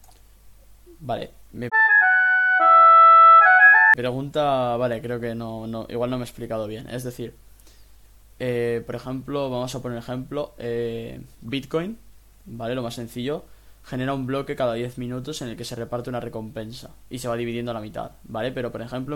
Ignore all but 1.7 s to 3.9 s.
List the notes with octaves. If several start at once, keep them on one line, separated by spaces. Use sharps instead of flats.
A5
G#5
F#5
E5
G#5
F#5
G#5
A5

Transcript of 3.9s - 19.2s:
pregunta, vale, creo que no, no igual no me he explicado bien. Es decir, eh, por ejemplo, vamos a poner ejemplo, eh, Bitcoin, ¿vale? Lo más sencillo, genera un bloque cada 10 minutos en el que se reparte una recompensa y se va dividiendo a la mitad, ¿vale? Pero por ejemplo,